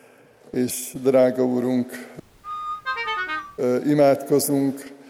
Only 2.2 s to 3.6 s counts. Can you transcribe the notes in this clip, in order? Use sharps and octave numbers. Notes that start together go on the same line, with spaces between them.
D#6
C5 D#6
A#4
A4 D#6
F#4
D#4 D#6
D6